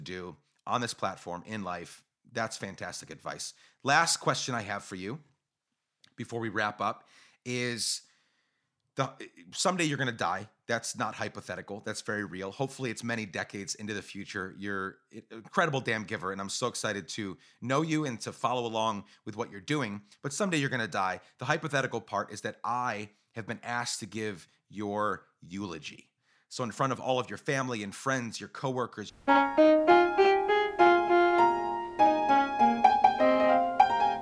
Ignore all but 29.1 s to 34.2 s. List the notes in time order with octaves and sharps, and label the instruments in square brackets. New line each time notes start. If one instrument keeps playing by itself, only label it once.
[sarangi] C#4 [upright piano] A#5
[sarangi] D#4
[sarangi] F4 [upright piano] G#5
[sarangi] G4
G#4
[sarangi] F4 [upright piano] G#5
[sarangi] F4
[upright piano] A#5
[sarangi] D#4 [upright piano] G#5
[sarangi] C#4 [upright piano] G#5
[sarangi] A#3 [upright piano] G#5
[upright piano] G5
G#5
G5
[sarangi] C4 [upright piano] D#5
[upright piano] D#5
F5
G5
A#5
G#5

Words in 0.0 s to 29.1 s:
do on this platform in life. That's fantastic advice. Last question I have for you before we wrap up is the someday you're going to die. That's not hypothetical. That's very real. Hopefully, it's many decades into the future. You're incredible damn giver, and I'm so excited to know you and to follow along with what you're doing. But someday you're going to die. The hypothetical part is that I have been asked to give your eulogy. So, in front of all of your family and friends, your coworkers,